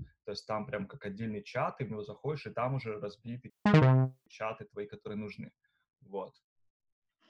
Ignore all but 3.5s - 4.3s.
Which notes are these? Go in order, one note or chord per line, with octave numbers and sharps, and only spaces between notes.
G#3
D#3
C3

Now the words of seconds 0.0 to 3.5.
То есть там прям как отдельный чат, ты в него заходишь, и там уже разбиты